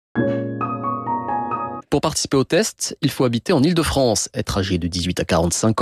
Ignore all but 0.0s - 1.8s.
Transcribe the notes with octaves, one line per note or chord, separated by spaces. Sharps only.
A#2 G#3 C#4 G#6
D#6
C#6
A#5
G#5
D#6